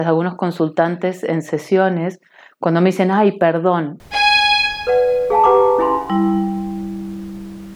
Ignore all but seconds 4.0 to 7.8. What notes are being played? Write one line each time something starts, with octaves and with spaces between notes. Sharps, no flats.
G#5
B4 D5 F#5
G#4 F5 G#5 A5
G4 B4 F#5 A#5 D6
C#4 E4 E5 G#5 B5 C6
G3 E4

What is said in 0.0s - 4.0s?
algunos consultantes en sesiones, cuando me dicen, ay, perdón.